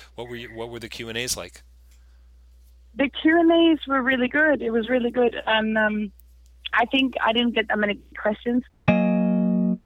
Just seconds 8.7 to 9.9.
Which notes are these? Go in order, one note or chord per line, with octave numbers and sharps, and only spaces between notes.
F#3 A#3 D#5 G#5